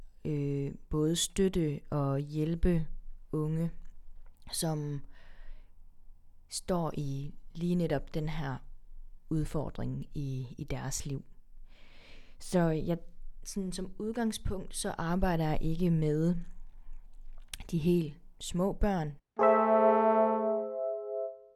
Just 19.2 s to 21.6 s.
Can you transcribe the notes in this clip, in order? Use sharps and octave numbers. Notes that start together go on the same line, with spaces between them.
A3 G#4 C5 E5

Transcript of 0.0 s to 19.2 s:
øh, både støtte og hjælpe unge, som står i lige netop den her udfordring i, i deres liv. Så jeg, sådan som udgangspunkt, så arbejder jeg ikke med de helt små børn.